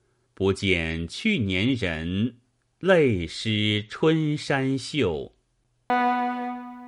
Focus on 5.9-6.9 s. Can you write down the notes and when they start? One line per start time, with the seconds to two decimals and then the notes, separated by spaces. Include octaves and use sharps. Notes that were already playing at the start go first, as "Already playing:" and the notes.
Already playing: B3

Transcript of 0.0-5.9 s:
不见去年人，泪湿春衫袖。”